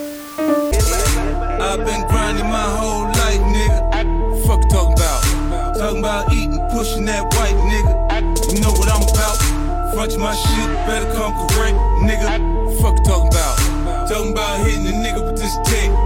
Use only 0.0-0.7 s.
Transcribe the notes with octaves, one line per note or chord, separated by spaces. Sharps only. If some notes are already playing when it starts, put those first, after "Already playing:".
Already playing: D4
D#4
D4